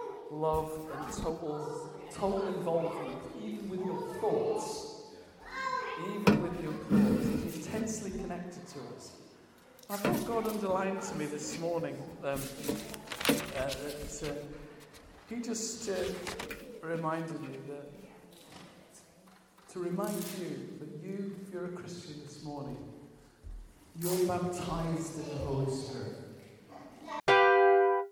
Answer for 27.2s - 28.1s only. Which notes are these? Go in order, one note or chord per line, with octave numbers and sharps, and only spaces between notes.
G4 B4 F5